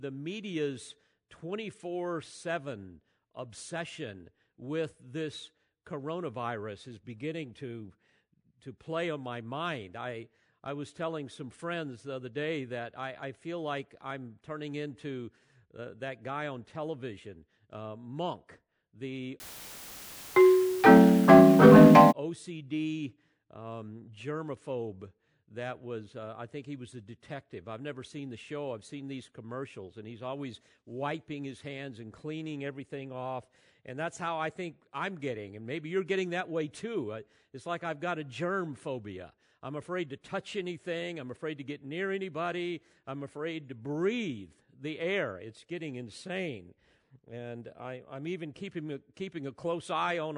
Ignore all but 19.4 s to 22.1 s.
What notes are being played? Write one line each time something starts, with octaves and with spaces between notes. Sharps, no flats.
F#4
F#3 A3 C4 E4 A4 G5
E3 G3 C#4 F#4 E5 G5
D#3 G#3 A3 C4 G4 B4
E3 G#3 B3 D4 D#5
D5 F5 G5 A5 C6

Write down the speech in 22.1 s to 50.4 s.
OCD um, germaphobe that was, uh, I think he was a detective. I've never seen the show. I've seen these commercials, and he's always wiping his hands and cleaning everything off. And that's how I think I'm getting. And maybe you're getting that way too. Uh, it's like I've got a germ phobia. I'm afraid to touch anything. I'm afraid to get near anybody. I'm afraid to breathe the air. It's getting insane. And I, am even keeping, keeping a close eye on